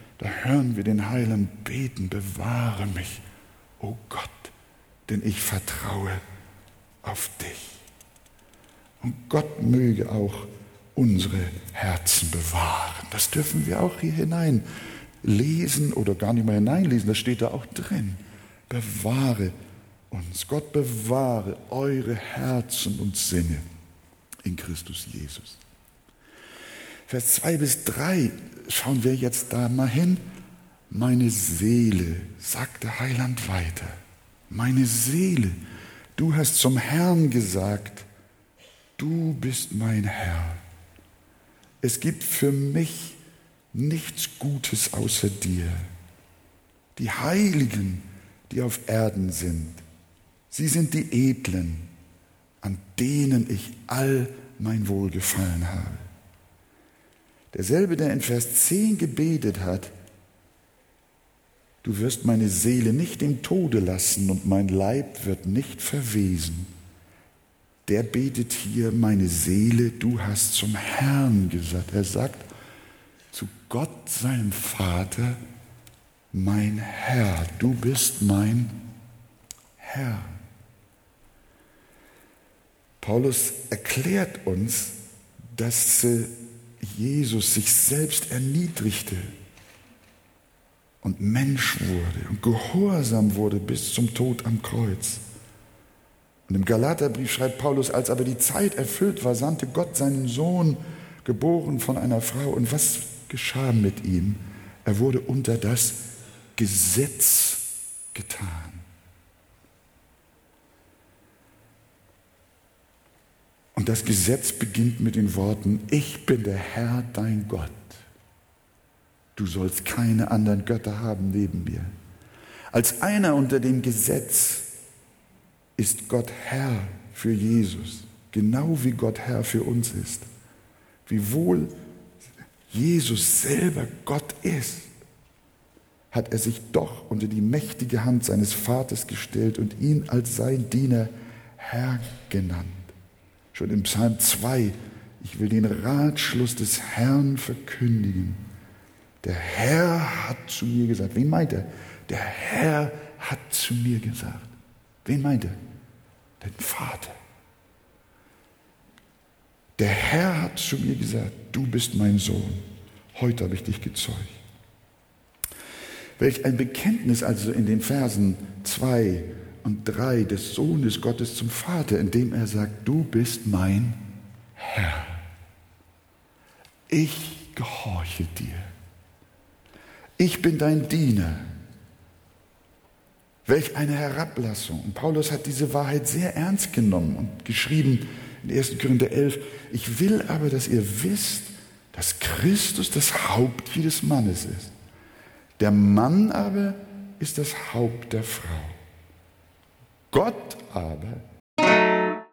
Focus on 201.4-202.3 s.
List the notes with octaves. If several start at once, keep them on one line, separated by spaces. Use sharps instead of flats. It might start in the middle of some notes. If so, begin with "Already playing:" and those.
F#3 A3 D#4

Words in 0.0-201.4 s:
da hören wir den Heiland beten, bewahre mich, o oh Gott, denn ich vertraue auf dich. Und Gott möge auch unsere Herzen bewahren. Das dürfen wir auch hier hinein lesen oder gar nicht mehr hineinlesen, das steht da auch drin. Bewahre uns. Gott bewahre eure Herzen und Sinne in Christus Jesus. Vers 2 bis 3 schauen wir jetzt da mal hin. Meine Seele, sagt der Heiland weiter, meine Seele, du hast zum Herrn gesagt, du bist mein Herr. Es gibt für mich nichts Gutes außer dir. Die Heiligen, die auf Erden sind, sie sind die Edlen, an denen ich all mein Wohlgefallen habe. Derselbe, der in Vers 10 gebetet hat, du wirst meine Seele nicht im Tode lassen und mein Leib wird nicht verwesen der betet hier, meine Seele, du hast zum Herrn gesagt. Er sagt zu Gott, seinem Vater, mein Herr, du bist mein Herr. Paulus erklärt uns, dass Jesus sich selbst erniedrigte und Mensch wurde und gehorsam wurde bis zum Tod am Kreuz. Und im Galaterbrief schreibt Paulus, als aber die Zeit erfüllt war, sandte Gott seinen Sohn, geboren von einer Frau. Und was geschah mit ihm? Er wurde unter das Gesetz getan. Und das Gesetz beginnt mit den Worten, ich bin der Herr, dein Gott. Du sollst keine anderen Götter haben neben mir. Als einer unter dem Gesetz ist Gott Herr für Jesus, genau wie Gott Herr für uns ist. Wie wohl Jesus selber Gott ist, hat er sich doch unter die mächtige Hand seines Vaters gestellt und ihn als sein Diener Herr genannt. Schon im Psalm 2, ich will den Ratschluss des Herrn verkündigen. Der Herr hat zu mir gesagt. Wen meint er? Der Herr hat zu mir gesagt. Wen meint er? Den Vater. Der Herr hat zu mir gesagt, du bist mein Sohn. Heute habe ich dich gezeugt. Welch ein Bekenntnis also in den Versen 2 und 3 des Sohnes Gottes zum Vater, indem er sagt, du bist mein Herr. Ich gehorche dir. Ich bin dein Diener. Welch eine Herablassung. Und Paulus hat diese Wahrheit sehr ernst genommen und geschrieben in 1. Korinther 11, ich will aber, dass ihr wisst, dass Christus das Haupt jedes Mannes ist. Der Mann aber ist das Haupt der Frau. Gott aber